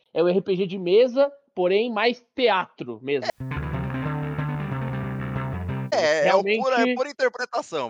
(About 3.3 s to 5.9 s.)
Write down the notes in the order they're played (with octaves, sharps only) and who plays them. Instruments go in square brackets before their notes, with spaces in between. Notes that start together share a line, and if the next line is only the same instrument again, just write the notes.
[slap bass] C3
D3
D2
E3
C3 F3
G3
D2
C4
D3
D2
D3 C4
B3
D2
G3
C3
A3
D2
G3
C3
D2
C3
F2
C3 G3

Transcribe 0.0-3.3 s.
é o RPG de mesa, porém mais teatro mesmo.